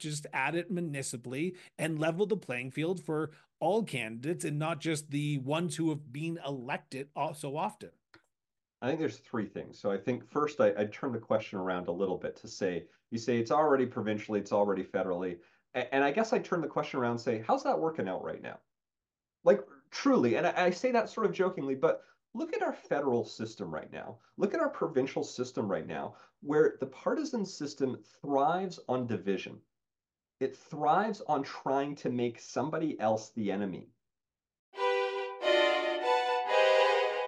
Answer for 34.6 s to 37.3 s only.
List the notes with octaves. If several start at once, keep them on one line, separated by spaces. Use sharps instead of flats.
G4 B4
D4 F4 F#4 A4 D5 D#5
B4 F#5 A5
G4 G#4 B4 C5 D#5 F#5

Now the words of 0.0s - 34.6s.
Just add it municipally and level the playing field for all candidates and not just the ones who have been elected so often. I think there's three things. So I think first I, I'd turn the question around a little bit to say, you say it's already provincially, it's already federally. And, I guess I turn the question around and say, how's that working out right now? Like truly, and I, I say that sort of jokingly, but look at our federal system right now. Look at our provincial system right now, where the partisan system thrives on division. It thrives on trying to make somebody else the enemy